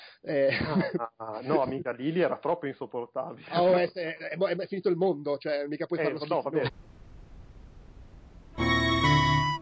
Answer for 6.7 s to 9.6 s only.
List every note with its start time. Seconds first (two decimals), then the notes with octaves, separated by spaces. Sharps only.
8.58 D#2 A#2 C4 E4 C#6 A#6
9.04 D3 B5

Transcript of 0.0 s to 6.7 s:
Eh... Ah, no, amica Lily era troppo insopportabile. Oh, è, è, è, è, finito il mondo, cioè mica puoi eh, farlo No, vabbè,